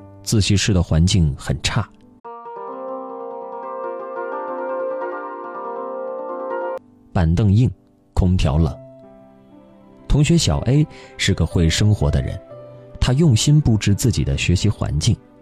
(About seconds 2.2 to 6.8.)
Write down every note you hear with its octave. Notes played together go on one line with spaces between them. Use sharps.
A#3
A#3
G3
A#3 C4
C4
A#3
A#3
A#3
G3
A#3
G4 C5
F4 A#4
G4 C5
F4 A#4
D4 G4
C4 F4
F4 A#4
G4 C5
F4 A#4
D4 G4
F4 A#4
D4 G4
A#3
G3
A#3
C4
D4
D4
C4 F4
D4 G4
F4 A#4
F4 A#4